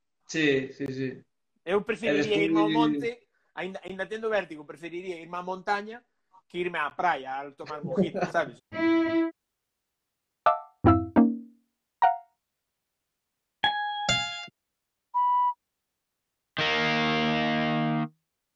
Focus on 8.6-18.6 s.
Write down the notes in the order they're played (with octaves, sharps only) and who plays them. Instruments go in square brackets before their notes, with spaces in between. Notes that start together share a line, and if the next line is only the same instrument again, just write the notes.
[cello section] E4
[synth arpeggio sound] D#5 F5 F#5 A5 D6 E6
F2 G#2 C4 E4 F5 E6
A#3 C#4 D#4
F5 F#5 A#5
[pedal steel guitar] G#5
[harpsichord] F5
[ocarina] B5
[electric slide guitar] D#3 A#3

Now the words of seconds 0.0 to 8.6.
Sí, sí, sí. Eu preferiría ir irme ao monte, ainda, ainda tendo vértigo, preferiría irme á montaña que irme á praia a tomar mojitos, sabes?